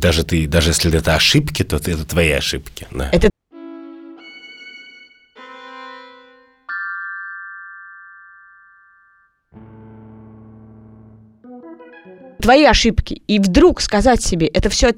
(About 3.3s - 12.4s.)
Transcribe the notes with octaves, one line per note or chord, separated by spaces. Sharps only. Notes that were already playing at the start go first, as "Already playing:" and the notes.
C#4 E4
F#6 C#7
C4 B4
D6 F6 G6 A6
E1 C#2 A2 A3
B3
E4
B4
G#5
F#3
C4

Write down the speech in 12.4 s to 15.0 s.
твои ошибки. И вдруг сказать себе, это все от